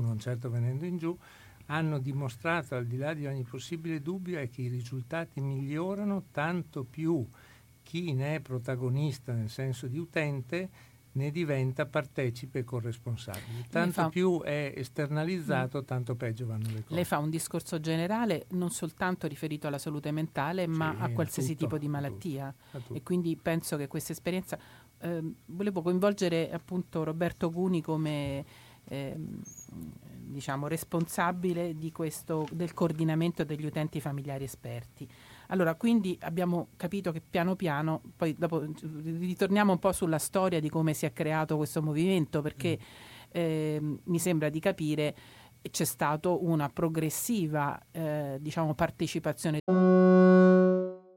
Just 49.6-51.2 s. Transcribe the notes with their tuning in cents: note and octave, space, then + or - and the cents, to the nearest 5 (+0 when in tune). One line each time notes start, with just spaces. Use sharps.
F#3 -5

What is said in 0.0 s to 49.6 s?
non certo venendo in giù, hanno dimostrato al di là di ogni possibile dubbio è che i risultati migliorano tanto più chi ne è protagonista nel senso di utente ne diventa partecipe e corresponsabile. Tanto fa... più è esternalizzato, mm. tanto peggio vanno le cose. Lei fa un discorso generale non soltanto riferito alla salute mentale, ma sì, a qualsiasi tutto, tipo di malattia. E quindi penso che questa esperienza eh, volevo coinvolgere appunto Roberto Cuni come eh, diciamo, responsabile di questo, del coordinamento degli utenti familiari esperti. Allora, quindi abbiamo capito che piano piano, poi dopo ritorniamo un po' sulla storia di come si è creato questo movimento, perché eh, mi sembra di capire c'è stata una progressiva eh, diciamo, partecipazione